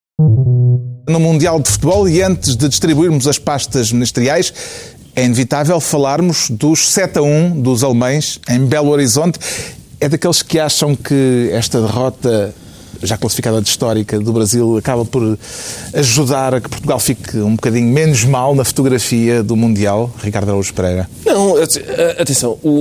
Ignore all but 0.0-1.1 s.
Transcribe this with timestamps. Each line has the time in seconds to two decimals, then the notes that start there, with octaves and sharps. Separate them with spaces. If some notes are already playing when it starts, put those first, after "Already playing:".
0.19 D#3
0.28 A2
0.37 C3
0.46 B2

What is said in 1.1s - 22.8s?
no Mundial de Futebol e antes de distribuirmos as pastas ministeriais, é inevitável falarmos dos 7 a 1 dos alemães em Belo Horizonte. É daqueles que acham que esta derrota já classificada de histórica do Brasil, acaba por ajudar a que Portugal fique um bocadinho menos mal na fotografia do Mundial, Ricardo Araújo Pereira? Não, atenção,